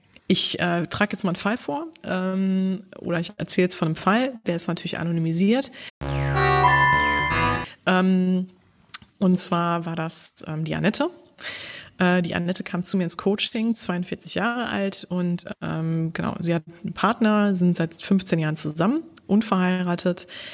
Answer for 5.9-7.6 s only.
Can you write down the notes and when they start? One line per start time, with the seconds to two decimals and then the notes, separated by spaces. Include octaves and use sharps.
6.01 C#2
6.35 F#4 G4
6.64 B5 C6 A6
6.93 D2
7.30 G#1 E3 B3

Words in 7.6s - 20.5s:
Ähm, und zwar war das ähm, die Annette. Äh, die Annette kam zu mir ins Coaching, 42 Jahre alt und ähm, genau, sie hat einen Partner, sind seit 15 Jahren zusammen unverheiratet